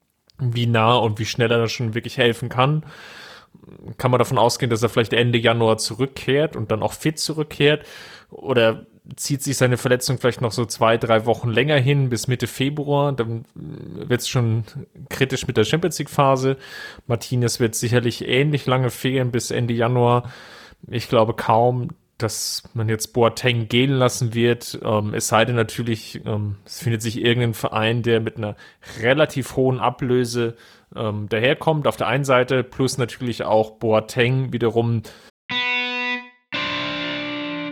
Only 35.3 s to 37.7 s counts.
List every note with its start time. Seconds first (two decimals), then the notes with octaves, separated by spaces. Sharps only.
35.51 B3
36.54 D4 C5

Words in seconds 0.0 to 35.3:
wie nah und wie schnell er da schon wirklich helfen kann. Kann man davon ausgehen, dass er vielleicht Ende Januar zurückkehrt und dann auch fit zurückkehrt? Oder zieht sich seine Verletzung vielleicht noch so zwei, drei Wochen länger hin, bis Mitte Februar. Dann wird es schon kritisch mit der Champions League-Phase. Martinez wird sicherlich ähnlich lange fehlen bis Ende Januar. Ich glaube kaum, dass man jetzt Boateng gehen lassen wird. Ähm, es sei denn natürlich, ähm, es findet sich irgendein Verein, der mit einer relativ hohen Ablöse ähm, daherkommt. Auf der einen Seite plus natürlich auch Boateng wiederum